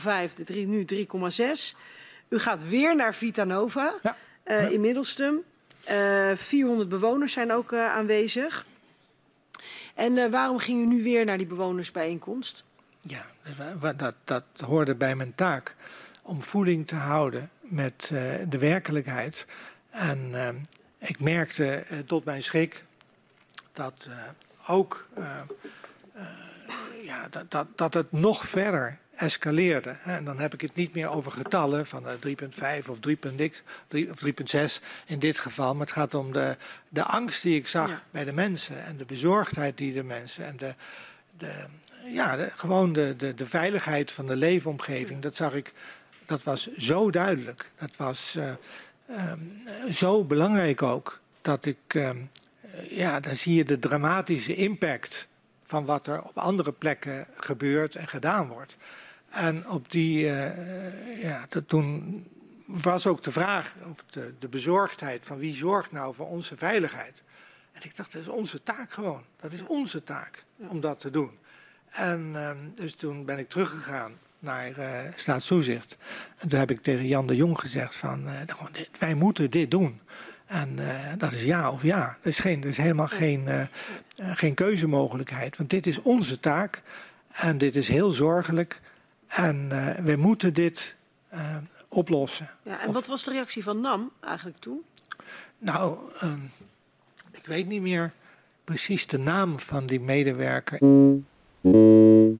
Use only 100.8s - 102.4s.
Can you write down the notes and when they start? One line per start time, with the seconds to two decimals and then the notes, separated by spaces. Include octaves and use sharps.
100.82 C#3
101.65 F#2
101.73 A2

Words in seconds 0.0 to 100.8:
3,5, de 3, nu 3,6. U gaat weer naar Vitanova ja. uh, in Middelstum. Uh, 400 bewoners zijn ook aanwezig. En waarom ging u nu weer naar die bewonersbijeenkomst? Ja, dat, dat hoorde bij mijn taak. Om voeling te houden met de werkelijkheid. En ik merkte tot mijn schrik dat ook ja, dat, dat, dat het nog verder escaleerde. En dan heb ik het niet meer over getallen van 3,5 of 3,6 in dit geval. Maar het gaat om de, de angst die ik zag bij de mensen en de bezorgdheid die de mensen en de, de, ja, de, gewoon de, de, de veiligheid van de leefomgeving. Dat zag ik, dat was zo duidelijk. Dat was uh, zo belangrijk ook. Dat ik, um, ja, dan zie je de dramatische impact van wat er op andere plekken gebeurt en gedaan wordt. En op die, uh, ja, toen was ook de vraag, of de, de bezorgdheid van wie zorgt nou voor onze veiligheid. En ik dacht, dat is onze taak gewoon. Dat is onze taak om dat te doen. En uh, dus toen ben ik teruggegaan naar uh, staatstoezicht. En toen heb ik tegen Jan de Jong gezegd van, uh, wij moeten dit doen. En uh, dat is ja of ja. Er is, geen, er is helemaal geen, geen keuzemogelijkheid. Want dit is onze taak. En dit is heel zorgelijk. En we moeten dit oplossen. Ja, en wat was de reactie van NAM eigenlijk toen? Nou, um, ik weet niet meer precies de naam van die medewerker.